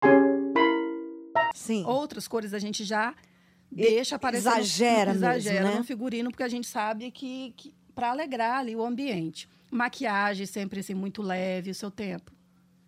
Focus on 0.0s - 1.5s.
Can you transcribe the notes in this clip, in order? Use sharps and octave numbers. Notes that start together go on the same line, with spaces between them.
C#4 G4 G#4 G#5 C6
E4 A#4 B5 C6
E5 A#5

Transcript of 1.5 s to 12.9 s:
Sim. Outras cores a gente já deixa aparecer. no- exagera no, mesmo, exagera né? no figurino, porque a gente sabe que, que para alegrar ali o ambiente. Maquiagem sempre assim, muito leve, o seu tempo.